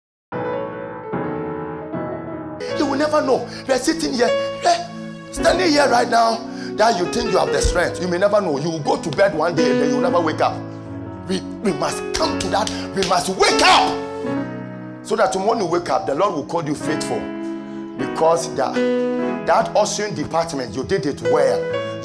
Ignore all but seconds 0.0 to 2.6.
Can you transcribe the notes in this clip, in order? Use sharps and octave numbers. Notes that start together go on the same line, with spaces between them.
B1 A2 E3 B4
B4
C#5
B4
B4
A4
F#1 E2 D#3 F#3 G#4
A4
D#4
F#1 E2 B2 F#3 E4
F#4
E4
E4
D#4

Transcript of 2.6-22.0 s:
You will never know. Are sitting here, eh, standing here right now that you think you have the strength, you may never know. You will go to bed one day and then you will never wake up. We, we must come to that. We must wake up. So that tomorrow you wake up, the Lord will call you faithful. Because that, that ushering department, you did it well.